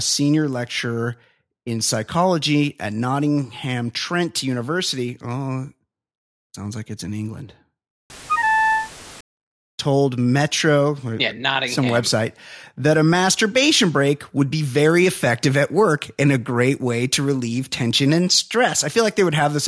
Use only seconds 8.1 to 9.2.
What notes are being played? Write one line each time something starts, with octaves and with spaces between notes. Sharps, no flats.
D#6
A#5
A5